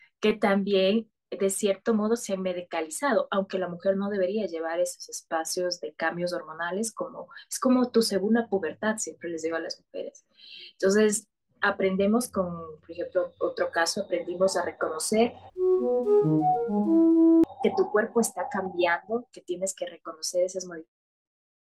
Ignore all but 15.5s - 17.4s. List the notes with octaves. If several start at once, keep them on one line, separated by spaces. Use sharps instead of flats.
F#4
B3
G#4
D#3
F#5
A#4
G#3
E4
E4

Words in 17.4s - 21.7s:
que tu cuerpo está cambiando, que tienes que reconocer esas modificaciones